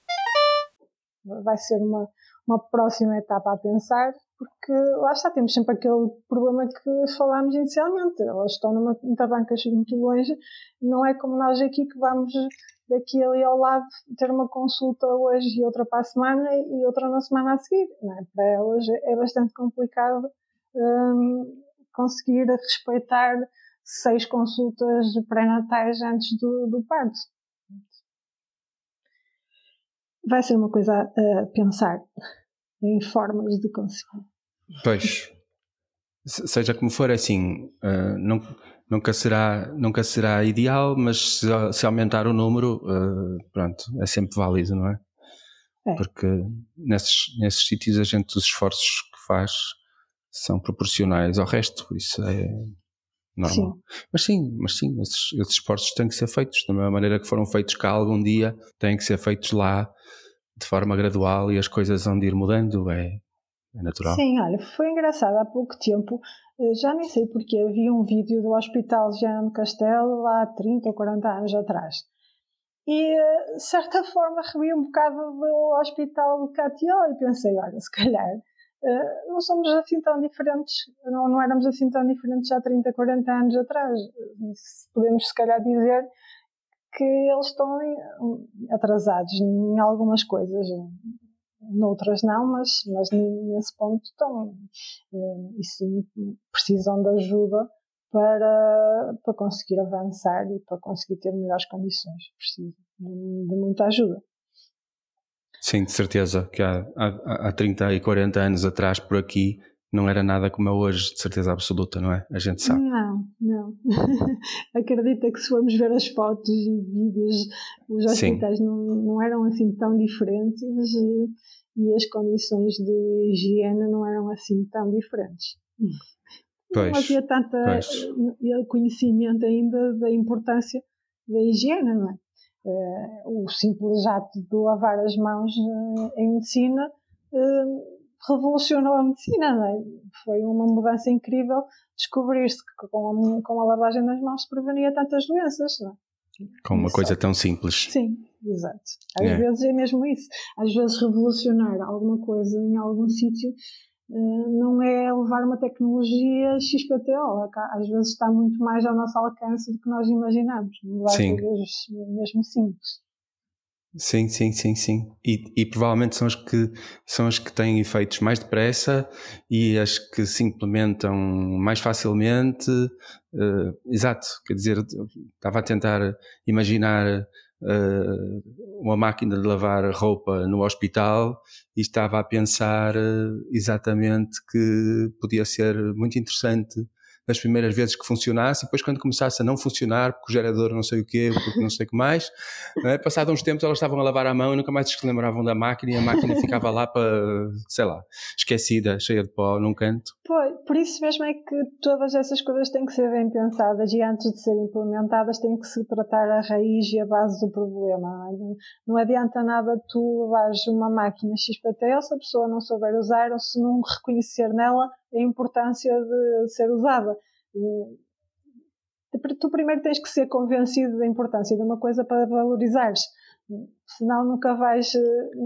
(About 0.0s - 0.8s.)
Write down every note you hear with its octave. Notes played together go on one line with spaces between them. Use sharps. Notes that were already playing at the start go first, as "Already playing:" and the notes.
F5
G5
A#5
D5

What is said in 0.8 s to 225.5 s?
Vai ser uma, uma próxima etapa a pensar, porque lá está, temos sempre aquele problema que falámos inicialmente. Elas estão numa, numa bancas muito longe, não é como nós aqui que vamos daqui ali ao lado ter uma consulta hoje e outra para a semana e outra na semana a seguir. É? Para elas é bastante complicado hum, conseguir respeitar seis consultas pré-natais antes do, do parto vai ser uma coisa a, pensar em formas de conseguir. Pois, seja como for, é assim, uh, não, nunca, será, nunca será ideal, mas se, se aumentar o número, uh, pronto, é sempre válido, não é? é? Porque nesses, nesses sítios a gente, os esforços que faz são proporcionais ao resto, por isso é normal. Sim. Mas sim, mas sim, esses, esses esforços têm que ser feitos da mesma maneira que foram feitos cá algum dia, têm que ser feitos lá de forma gradual e as coisas vão de ir mudando, é, é natural. Sim, olha, foi engraçado, há pouco tempo, eh, já nem sei porque, havia um vídeo do Hospital Jean Castelo há 30 ou 40 anos atrás. E, eh, de certa forma, revi um bocado do Hospital de Catió e pensei, olha, se calhar eh, não somos assim tão diferentes, não, não éramos assim tão diferentes há 30, 40 anos atrás. Podemos, se calhar, dizer que eles estão atrasados em algumas coisas, noutras não, mas, mas nesse ponto estão. Eh, e sim, precisam de ajuda para, para conseguir avançar e para conseguir ter melhores condições. Precisam de, de muita ajuda. Sim, de certeza que há, há, há 30 e 40 anos atrás por aqui não era nada como é hoje, de certeza absoluta, não é? A gente sabe. Não, não. Acredita que se formos ver as fotos e vídeos, os hospitais não, não eram assim tão diferentes e, e as condições de higiene não eram assim tão diferentes. Pois, não havia tanto conhecimento ainda da importância da higiene, não é? Uh, o simples ato de lavar as mãos uh, em medicina revolucionou a medicina, é? Foi uma mudança incrível descobrir-se que com a, com a lavagem das mãos se prevenia tantas doenças, não é? Com uma coisa tão simples. Sim, exato. Às é. vezes é mesmo isso. Às vezes revolucionar alguma coisa em algum sítio uh, não é levar uma tecnologia XPTO. Às vezes está muito mais ao nosso alcance do que nós imaginamos. Sim. coisas mesmo simples. Sim, sim, sim, sim. E, e provavelmente são as que são as que têm efeitos mais depressa e as que se implementam mais facilmente. Uh, exato, quer dizer, estava a tentar imaginar uh, uma máquina de lavar roupa no hospital e estava a pensar uh, exatamente que podia ser muito interessante nas primeiras vezes que funcionasse, e depois quando começasse a não funcionar, porque o gerador não sei o quê, porque não sei o que mais, é? passado uns tempos elas estavam a lavar a mão e nunca mais se lembravam da máquina e a máquina ficava lá para, sei lá, esquecida, cheia de pó num canto. Pois, por isso mesmo é que todas essas coisas têm que ser bem pensadas e antes de serem implementadas têm que se tratar a raiz e a base do problema. Não, é? não adianta nada tu levares uma máquina XPTO se a pessoa não souber usar ou se não reconhecer nela a importância de ser usada. Tu primeiro tens que ser convencido da importância de uma coisa para valorizares, senão nunca vais eh,